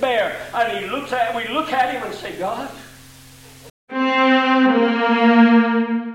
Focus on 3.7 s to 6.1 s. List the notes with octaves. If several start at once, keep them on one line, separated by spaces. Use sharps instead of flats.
C4
A#3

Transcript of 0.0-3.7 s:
bare. And He looks at, we look at Him and say, God,